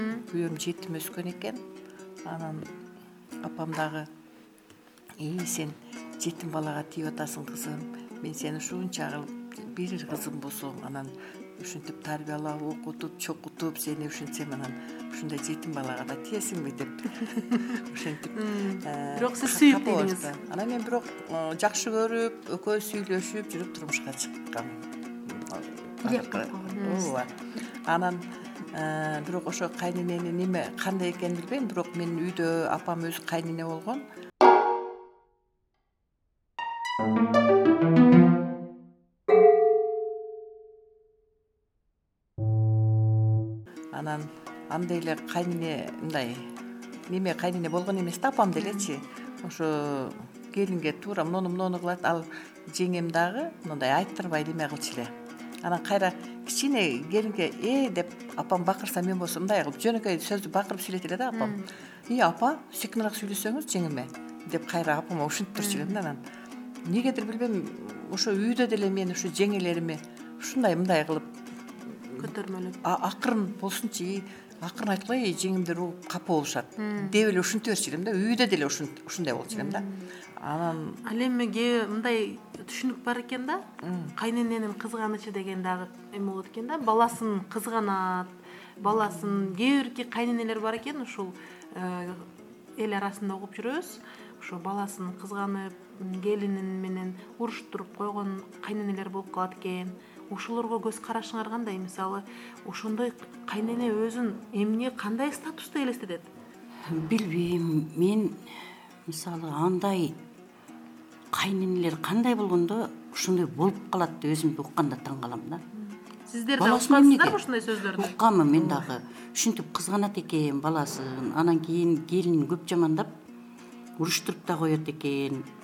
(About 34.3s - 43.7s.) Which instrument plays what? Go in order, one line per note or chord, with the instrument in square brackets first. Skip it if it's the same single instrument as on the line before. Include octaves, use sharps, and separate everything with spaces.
[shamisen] F#4 G#4 A#4
[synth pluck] A#5
B5
A2
A#3
D5
G4
E4
E3
B3
F3
[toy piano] G#4 A4 F5 F#5
[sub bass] A2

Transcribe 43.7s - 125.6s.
Анан андай эле кайнене мындай неме кайнене болгон эмес да апам делечи ошо келинге туура моуну моуну кылат ал жеңем дагы мындай айттырбай неме кылчу эле. Анан кайра кичине келинге э деп апам бакырса мен болсо мындай кылып жөнөкөй сөздү бакырып сүйлөйт эле да апам ии апа секинараак сүйлөсөңүз жеңеме деп кайра апама ушинтип турчу элем да анан эмнегедир билбейм ошо үйдө деле мен ушу жеңелериме ушундай мындай кылып көтөрмөлөп акырын болсунчу и акырын айткыла жеңимдер угуп капа болушат. Деп эле ушинте берчү элем да үйдө деле ушундай болчу элем да. Анан ал эми кээ мындай түшүнүк бар экен да? Кайнененин кызганычы деген дагы эме болот экен да? Баласын кызганат баласын кээ бирки кайненелер бар экен? Ушул э, эл арасында угуп жүрөбүз ошо баласын кызганып келини менен уруштуруп койгон кайненелер болуп калат экен. Ошолорго көз карашыңар кандай мисалы ошондой кайнене өзүн эмне кандай статуста элестетет? Билбейм. Мен мисалы андай кайненелер кандай болгондо ушундай болуп калат деп өзүмдү укканда таң калам да. Сиздер да уккансыздарбы эмнеге ушундай сөздөрдү? Укканмын мен дагы. Ушинтип кызганат экен баласын. Анан кийин келинин көп жамандап уруштуруп да коет экен